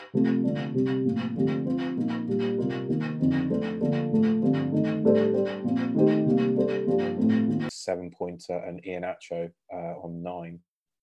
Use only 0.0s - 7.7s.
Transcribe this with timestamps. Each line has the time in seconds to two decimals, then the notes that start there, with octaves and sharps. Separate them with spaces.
0.13 C3 F3 A3 C4 F4
0.44 D3 F3 A3 D4
0.74 C3 G3 C4
1.05 A2 F3 A#3
1.36 D3 F3 A3 C4 G4
1.66 F3 C4 F4 C5
1.97 A#2 F3 A#3 D#4 A#4
2.28 A#2 G3 D4
2.58 C3 G3 C4 F4 A#4
2.88 D#3 A#3 D#4 A#4
3.19 F2 D3 F3 C4 D#4
3.50 F3 A3 D4 A4 C5
3.81 D3 F3 A#3 D4 A4
4.11 A2 F3 A3
4.42 G2 D3 F3 C4
4.72 D#3 A3 D#4
5.03 A2 G3 D4 A4 C5
5.34 G3 D4 G4 C5
5.64 A#2 F3 C4
5.95 D#3 A3 D#4 G4 C5
6.25 C3 G3 A#3
6.56 G3 D4 A4 C5
6.87 G2 F3 A#3 D4 G4
7.17 A2 F3 A3 C4
7.48 D#3 A#3 F4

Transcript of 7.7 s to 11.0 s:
seven pointer and Iheanacho uh, on nine,